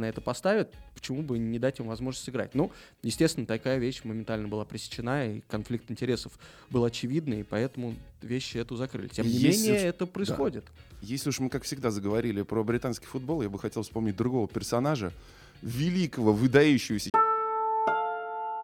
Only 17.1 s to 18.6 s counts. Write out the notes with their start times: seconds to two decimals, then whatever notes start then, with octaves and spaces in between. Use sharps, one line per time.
17.14 A4
17.87 F5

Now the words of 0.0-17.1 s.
на это поставят, почему бы не дать им возможность сыграть. Ну, естественно, такая вещь моментально была пресечена, и конфликт интересов был очевидный, и поэтому вещи эту закрыли. Тем не Если менее, уж... это происходит. Да. Если уж мы, как всегда, заговорили про британский футбол, я бы хотел вспомнить другого персонажа, великого, выдающегося